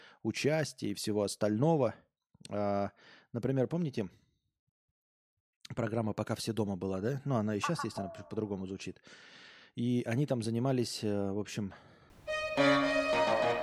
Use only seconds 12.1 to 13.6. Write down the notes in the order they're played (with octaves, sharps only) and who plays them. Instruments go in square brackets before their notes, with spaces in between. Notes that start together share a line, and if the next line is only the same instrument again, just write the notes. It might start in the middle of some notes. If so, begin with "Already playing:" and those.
[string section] D#5
[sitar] C#3 [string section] D5
[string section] D#5
[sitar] A#2
A2
A#2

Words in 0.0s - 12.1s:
участия и всего остального. Э, например, помните, программа «Пока все дома» была, да? Ну, она и сейчас есть, она по-другому звучит. И они там занимались, э, в общем,